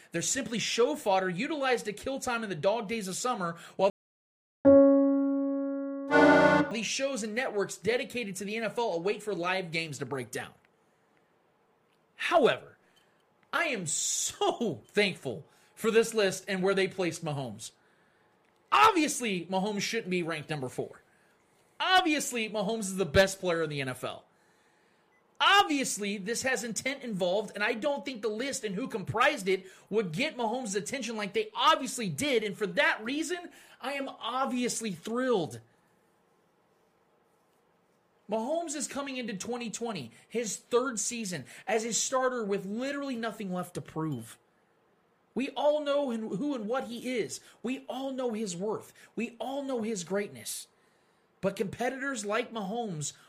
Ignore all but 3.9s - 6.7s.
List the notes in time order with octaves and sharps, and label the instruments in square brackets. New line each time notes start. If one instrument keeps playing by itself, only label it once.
[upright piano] C#4
[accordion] F#2 D#3 D4